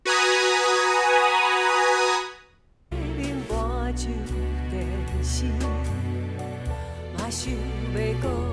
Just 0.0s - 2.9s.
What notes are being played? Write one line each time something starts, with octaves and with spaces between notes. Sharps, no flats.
F#4 B4 G#5 A#5 D#6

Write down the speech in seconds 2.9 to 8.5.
面搬就电视，想要过